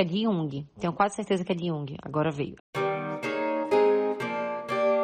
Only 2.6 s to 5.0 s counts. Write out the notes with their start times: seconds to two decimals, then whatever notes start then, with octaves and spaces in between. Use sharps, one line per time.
2.75 D#3 G3 B3
3.23 A#3 D#4 G#4 C#5
3.71 G#3 C4 D#4 G#4
4.20 F3 A#3 D4
4.69 A#3 D4 G4